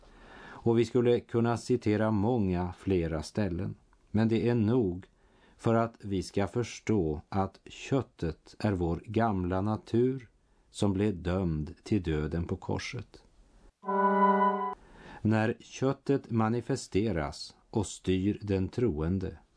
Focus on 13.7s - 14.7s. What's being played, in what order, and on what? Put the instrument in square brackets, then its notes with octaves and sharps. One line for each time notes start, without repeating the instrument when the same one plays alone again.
[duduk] G3 [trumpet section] G#3 F#5 B5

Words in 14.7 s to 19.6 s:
När köttet manifesteras och styr den troende